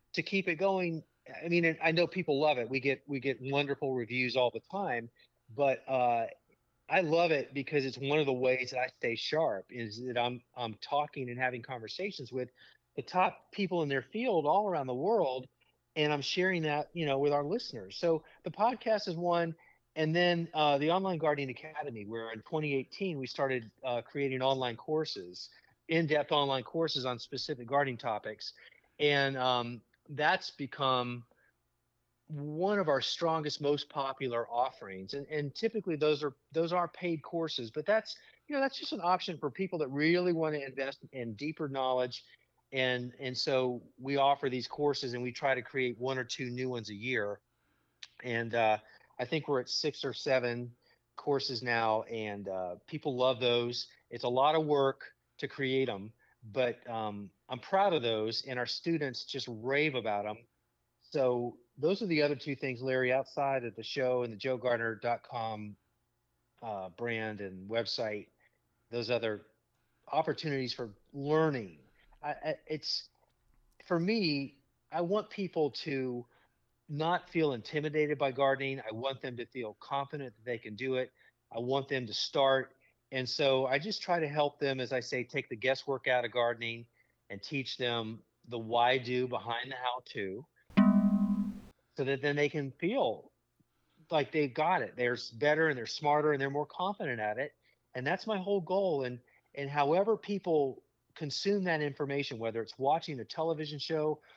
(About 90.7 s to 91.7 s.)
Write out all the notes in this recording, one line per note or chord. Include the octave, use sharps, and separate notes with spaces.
G3 G#3 B3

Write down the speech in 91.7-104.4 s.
so that then they can feel like they've got it. They're better and they're smarter and they're more confident at it. And that's my whole goal. And and however people consume that information, whether it's watching a television show